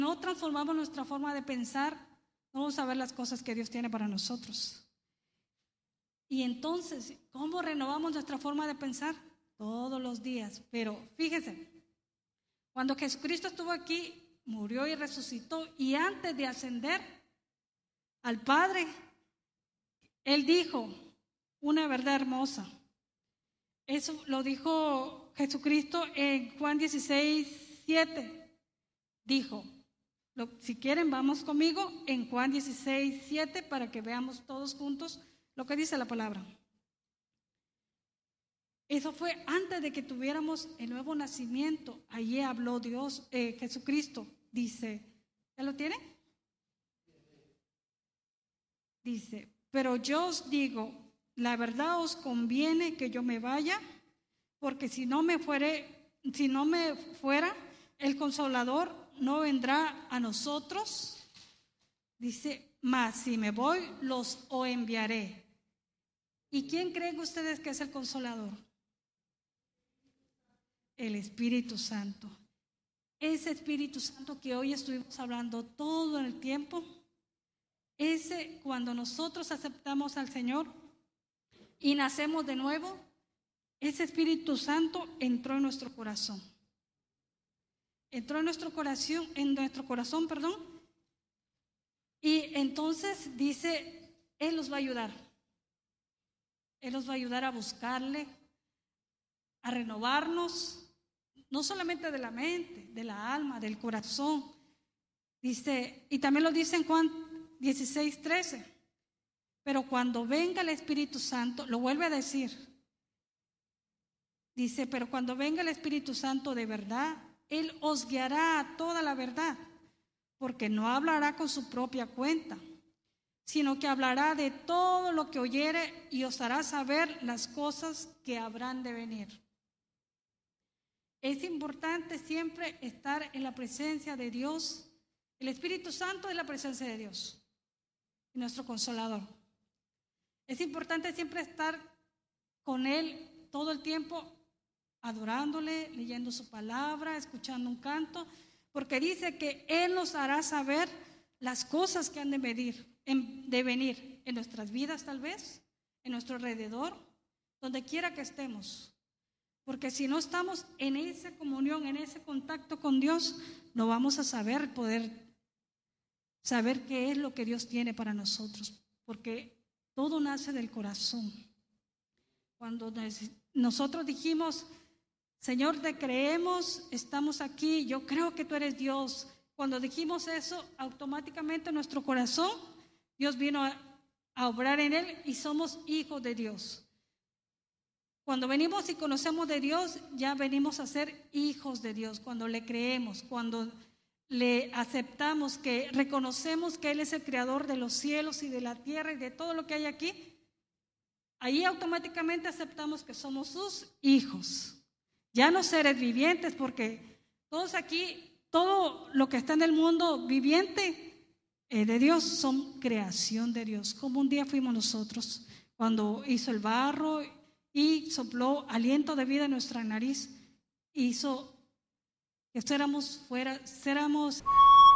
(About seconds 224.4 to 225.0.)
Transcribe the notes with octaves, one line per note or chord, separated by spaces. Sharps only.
C#6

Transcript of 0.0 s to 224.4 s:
no transformamos nuestra forma de pensar, no vamos a ver las cosas que Dios tiene para nosotros. Y entonces, ¿cómo renovamos nuestra forma de pensar? Todos los días. Pero fíjese, cuando Jesucristo estuvo aquí, murió y resucitó, y antes de ascender, al Padre, Él dijo una verdad hermosa. Eso lo dijo Jesucristo en Juan 16, 7. Dijo, si quieren, vamos conmigo en Juan 16, 7 para que veamos todos juntos lo que dice la palabra. Eso fue antes de que tuviéramos el nuevo nacimiento. Allí habló Dios, eh, Jesucristo. Dice, ¿ya lo tiene? Dice, pero yo os digo, la verdad os conviene que yo me vaya, porque si no me fuere, si no me fuera, el consolador no vendrá a nosotros. Dice, mas si me voy, los o enviaré. ¿Y quién creen ustedes que es el consolador? El Espíritu Santo. Ese Espíritu Santo que hoy estuvimos hablando todo el tiempo ese, cuando nosotros aceptamos al Señor y nacemos de nuevo, ese Espíritu Santo entró en nuestro corazón. Entró en nuestro corazón, en nuestro corazón, perdón. Y entonces dice, Él los va a ayudar. Él los va a ayudar a buscarle, a renovarnos, no solamente de la mente, de la alma, del corazón. Dice, y también lo dice en Juan 16, 13. Pero cuando venga el Espíritu Santo, lo vuelve a decir. Dice, pero cuando venga el Espíritu Santo de verdad, Él os guiará a toda la verdad, porque no hablará con su propia cuenta, sino que hablará de todo lo que oyere y os hará saber las cosas que habrán de venir. Es importante siempre estar en la presencia de Dios. El Espíritu Santo es la presencia de Dios nuestro consolador. Es importante siempre estar con Él todo el tiempo, adorándole, leyendo su palabra, escuchando un canto, porque dice que Él nos hará saber las cosas que han de venir, de venir en nuestras vidas tal vez, en nuestro alrededor, donde quiera que estemos. Porque si no estamos en esa comunión, en ese contacto con Dios, no vamos a saber poder saber qué es lo que Dios tiene para nosotros, porque todo nace del corazón. Cuando nosotros dijimos, Señor, te creemos, estamos aquí, yo creo que tú eres Dios. Cuando dijimos eso, automáticamente nuestro corazón, Dios vino a, a obrar en él y somos hijos de Dios. Cuando venimos y conocemos de Dios, ya venimos a ser hijos de Dios, cuando le creemos, cuando le aceptamos, que reconocemos que Él es el creador de los cielos y de la tierra y de todo lo que hay aquí, ahí automáticamente aceptamos que somos sus hijos, ya no seres vivientes, porque todos aquí, todo lo que está en el mundo viviente de Dios son creación de Dios, como un día fuimos nosotros cuando hizo el barro y sopló aliento de vida en nuestra nariz, hizo éramos fuera, éramos,